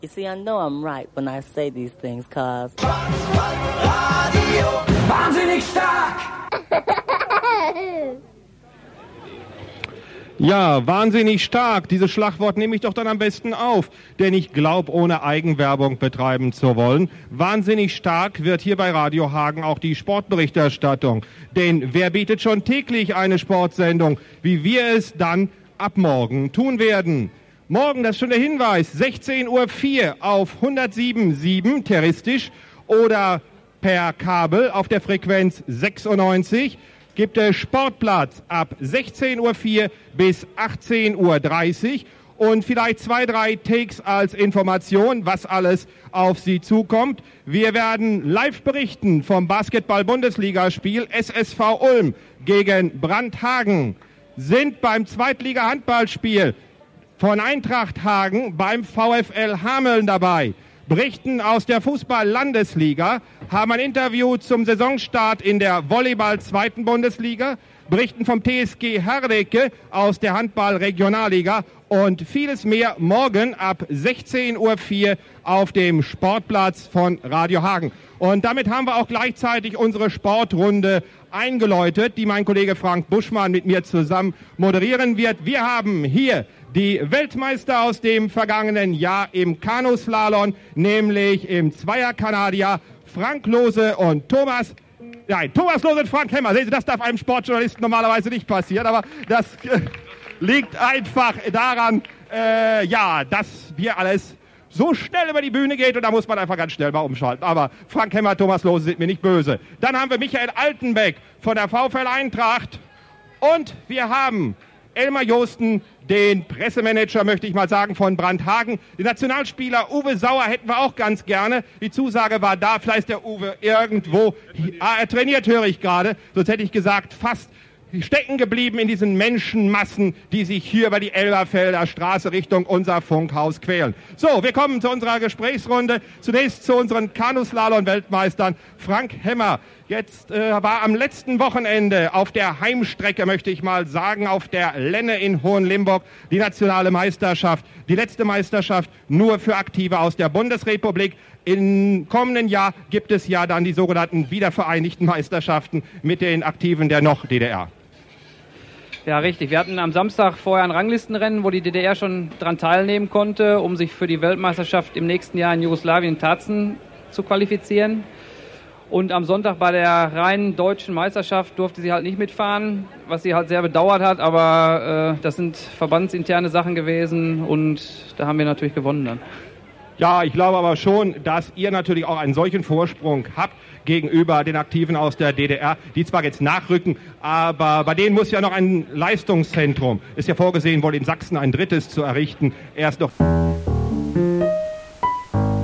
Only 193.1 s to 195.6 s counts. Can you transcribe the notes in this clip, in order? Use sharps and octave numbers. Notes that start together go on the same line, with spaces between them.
E2
D#1
D2
F3
D#5
B5
G#1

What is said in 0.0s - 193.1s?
You see, I know I'm right when I say these things, cause. Wahnsinnig stark! Ja, wahnsinnig stark. Dieses Schlagwort nehme ich doch dann am besten auf, denn ich glaube, ohne Eigenwerbung betreiben zu wollen. Wahnsinnig stark wird hier bei Radio Hagen auch die Sportberichterstattung. Denn wer bietet schon täglich eine Sportsendung, wie wir es dann ab morgen tun werden? Morgen, das ist schon der Hinweis, 16.04 Uhr auf 107.7 terroristisch oder per Kabel auf der Frequenz 96 gibt es Sportplatz ab 16.04 Uhr bis 18.30 Uhr und vielleicht zwei, drei Takes als Information, was alles auf Sie zukommt. Wir werden live berichten vom Basketball-Bundesligaspiel SSV Ulm gegen Brandhagen, sind beim Zweitliga-Handballspiel von Eintracht Hagen beim VfL Hameln dabei berichten aus der Fußball-Landesliga, haben ein Interview zum Saisonstart in der Volleyball-Zweiten Bundesliga, berichten vom TSG Herdecke aus der Handball-Regionalliga und vieles mehr morgen ab 16.04 Uhr auf dem Sportplatz von Radio Hagen. Und damit haben wir auch gleichzeitig unsere Sportrunde eingeläutet, die mein Kollege Frank Buschmann mit mir zusammen moderieren wird. Wir haben hier die Weltmeister aus dem vergangenen Jahr im Kanuslalom, nämlich im Zweierkanadier Frank Lose und Thomas Nein, Thomas Lose und Frank Hemmer. Sehen Sie, das darf einem Sportjournalisten normalerweise nicht passieren, aber das äh, liegt einfach daran, äh, ja, dass wir alles so schnell über die Bühne geht und da muss man einfach ganz schnell mal umschalten. Aber Frank Hemmer, Thomas Lose sind mir nicht böse. Dann haben wir Michael Altenbeck von der VfL Eintracht und wir haben Elmar Josten, den Pressemanager, möchte ich mal sagen, von Brandhagen. Den Nationalspieler Uwe Sauer hätten wir auch ganz gerne. Die Zusage war da, vielleicht der Uwe irgendwo. Ah, er trainiert, höre ich gerade. Sonst hätte ich gesagt, fast stecken geblieben in diesen Menschenmassen, die sich hier über die Elberfelder Straße Richtung unser Funkhaus quälen. So, wir kommen zu unserer Gesprächsrunde. Zunächst zu unseren Kanuslalon-Weltmeistern. Frank Hemmer, jetzt äh, war am letzten Wochenende auf der Heimstrecke, möchte ich mal sagen, auf der Lenne in Hohenlimburg die nationale Meisterschaft. Die letzte Meisterschaft nur für Aktive aus der Bundesrepublik. Im kommenden Jahr gibt es ja dann die sogenannten wiedervereinigten Meisterschaften mit den Aktiven der noch DDR. Ja, richtig. Wir hatten am Samstag vorher ein Ranglistenrennen, wo die DDR schon dran teilnehmen konnte, um sich für die Weltmeisterschaft im nächsten Jahr in Jugoslawien Tatzen zu qualifizieren. Und am Sonntag bei der reinen deutschen Meisterschaft durfte sie halt nicht mitfahren, was sie halt sehr bedauert hat, aber äh, das sind verbandsinterne Sachen gewesen und da haben wir natürlich gewonnen dann. Ja, ich glaube aber schon, dass ihr natürlich auch einen solchen Vorsprung habt gegenüber den Aktiven aus der DDR, die zwar jetzt nachrücken, aber bei denen muss ja noch ein Leistungszentrum, ist ja vorgesehen, wohl in Sachsen ein drittes zu errichten, erst noch